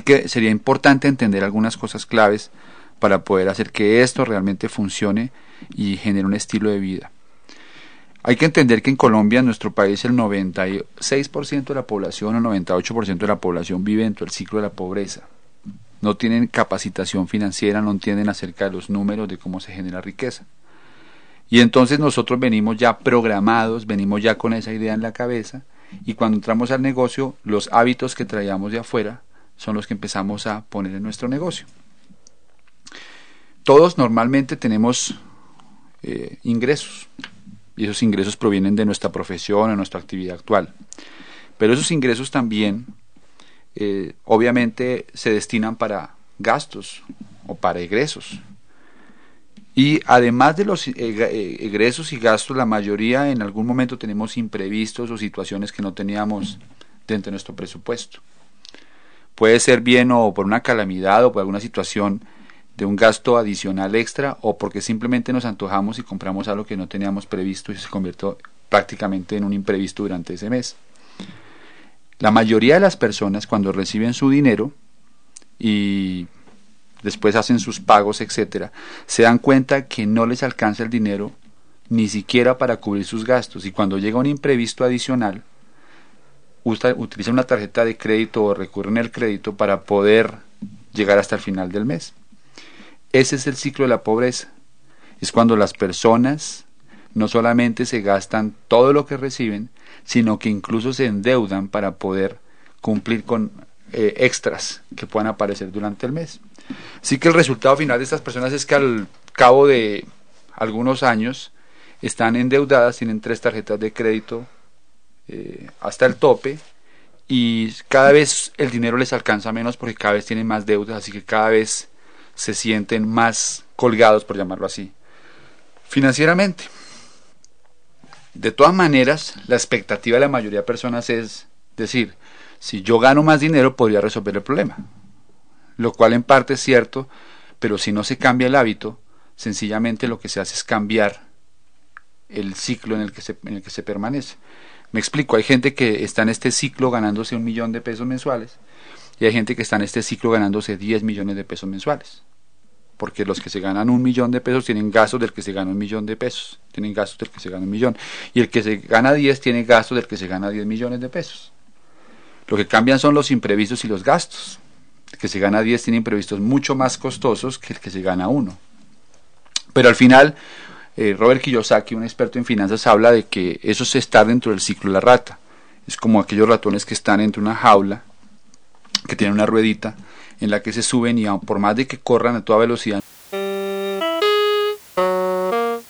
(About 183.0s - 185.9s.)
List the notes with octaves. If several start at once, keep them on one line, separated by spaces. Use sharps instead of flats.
G3
E4
G#4
F#3
A#3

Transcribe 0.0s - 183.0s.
que sería importante entender algunas cosas claves para poder hacer que esto realmente funcione y genere un estilo de vida. Hay que entender que en Colombia, en nuestro país, el 96% de la población o 98% de la población vive dentro del ciclo de la pobreza no tienen capacitación financiera, no entienden acerca de los números, de cómo se genera riqueza. Y entonces nosotros venimos ya programados, venimos ya con esa idea en la cabeza, y cuando entramos al negocio, los hábitos que traíamos de afuera son los que empezamos a poner en nuestro negocio. Todos normalmente tenemos eh, ingresos, y esos ingresos provienen de nuestra profesión, de nuestra actividad actual. Pero esos ingresos también eh, obviamente se destinan para gastos o para egresos. Y además de los eh, eh, egresos y gastos, la mayoría en algún momento tenemos imprevistos o situaciones que no teníamos dentro de nuestro presupuesto. Puede ser bien o por una calamidad o por alguna situación de un gasto adicional extra o porque simplemente nos antojamos y compramos algo que no teníamos previsto y se convirtió prácticamente en un imprevisto durante ese mes. La mayoría de las personas cuando reciben su dinero y después hacen sus pagos, etcétera, se dan cuenta que no les alcanza el dinero ni siquiera para cubrir sus gastos y cuando llega un imprevisto adicional utilizan una tarjeta de crédito o recurren al crédito para poder llegar hasta el final del mes. Ese es el ciclo de la pobreza. Es cuando las personas no solamente se gastan todo lo que reciben, sino que incluso se endeudan para poder cumplir con eh, extras que puedan aparecer durante el mes. Así que el resultado final de estas personas es que al cabo de algunos años están endeudadas, tienen tres tarjetas de crédito eh, hasta el tope y cada vez el dinero les alcanza menos porque cada vez tienen más deudas, así que cada vez se sienten más colgados, por llamarlo así, financieramente. De todas maneras, la expectativa de la mayoría de personas es decir, si yo gano más dinero podría resolver el problema. Lo cual en parte es cierto, pero si no se cambia el hábito, sencillamente lo que se hace es cambiar el ciclo en el que se, en el que se permanece. Me explico, hay gente que está en este ciclo ganándose un millón de pesos mensuales y hay gente que está en este ciclo ganándose 10 millones de pesos mensuales porque los que se ganan un millón de pesos tienen gastos del que se gana un millón de pesos, tienen gastos del que se gana un millón, y el que se gana 10 tiene gastos del que se gana 10 millones de pesos. Lo que cambian son los imprevistos y los gastos. El que se gana 10 tiene imprevistos mucho más costosos que el que se gana uno. Pero al final, Eh, Robert Kiyosaki, un experto en finanzas, habla de que eso es estar dentro del ciclo de la rata. Es como aquellos ratones que están entre una jaula, que tienen una ruedita, en la que se suben y por más de que corran a toda velocidad